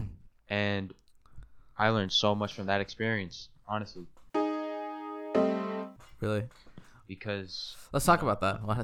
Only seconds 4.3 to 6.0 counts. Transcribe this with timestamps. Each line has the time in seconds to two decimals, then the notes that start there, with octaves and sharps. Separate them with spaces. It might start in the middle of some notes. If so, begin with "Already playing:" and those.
4.34 D#4 G#4
5.34 G3 A3 C4 D#5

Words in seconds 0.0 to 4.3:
and I learned so much from that experience, honestly,